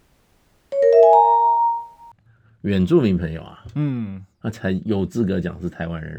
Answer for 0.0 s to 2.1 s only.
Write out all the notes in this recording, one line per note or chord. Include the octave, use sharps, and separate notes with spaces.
C#5
A#4
E5
G#5
A#5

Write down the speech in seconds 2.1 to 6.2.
原住民朋友啊，嗯，那才有资格讲是台湾人。